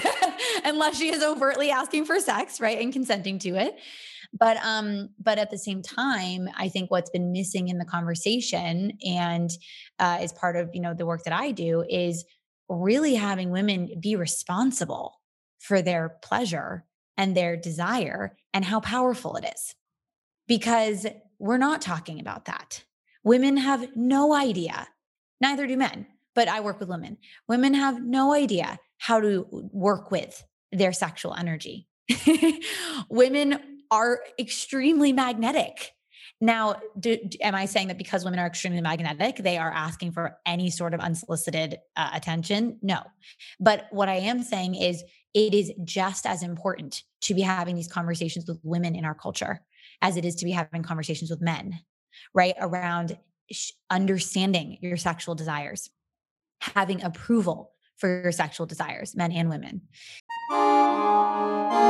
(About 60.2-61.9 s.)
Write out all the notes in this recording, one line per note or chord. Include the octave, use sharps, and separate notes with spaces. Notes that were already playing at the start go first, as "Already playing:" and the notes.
A#5
D4 F4 G#4 D6
G#3 D#4 G#4
G#3 D4 G#4
A#3 F4 G#4 C6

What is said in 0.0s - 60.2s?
unless she is overtly asking for sex, right? And consenting to it. But um, but at the same time, I think what's been missing in the conversation and uh, is part of you know the work that I do is really having women be responsible for their pleasure and their desire and how powerful it is. Because we're not talking about that. Women have no idea, neither do men, but I work with women. Women have no idea how to work with their sexual energy. women are extremely magnetic. Now, do, am I saying that because women are extremely magnetic, they are asking for any sort of unsolicited uh, attention? No. But what I am saying is it is just as important to be having these conversations with women in our culture as it is to be having conversations with men right? Around understanding your sexual desires, having approval for your sexual desires, men and women,